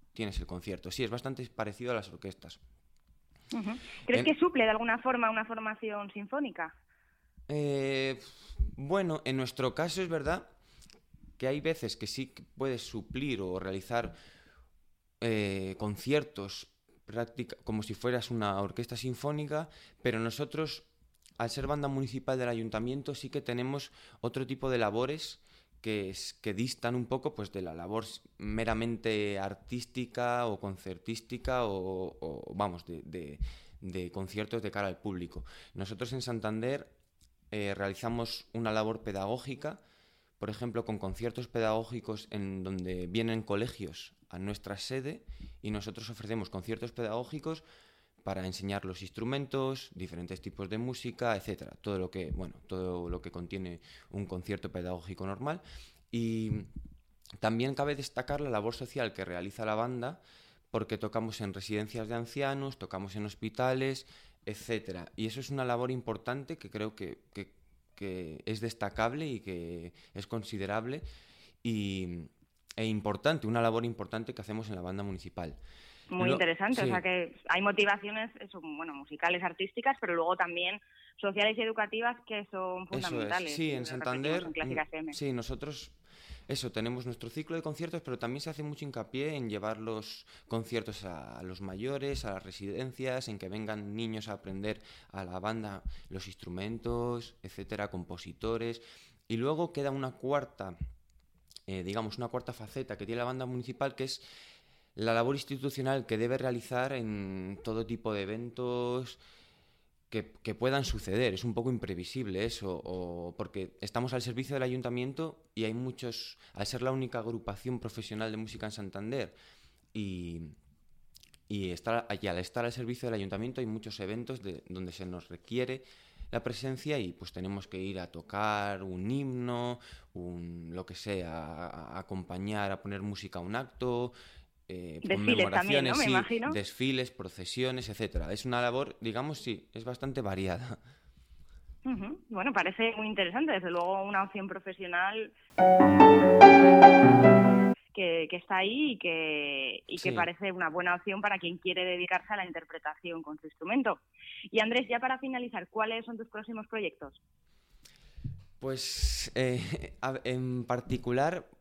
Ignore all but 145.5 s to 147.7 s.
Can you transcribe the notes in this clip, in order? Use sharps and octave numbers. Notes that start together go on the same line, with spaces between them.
F#3 F#5
G2
G2 A4 A5
F#3
C#4 G4 G5
F#3
C#4 G4 G5
B2
G3 E5
B3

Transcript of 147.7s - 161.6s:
que, está ahí y que, y que parece una buena opción para quien quiere dedicarse a la interpretación con su instrumento. Y Andrés, ya para finalizar, ¿cuáles son tus próximos proyectos? Pues eh, en particular,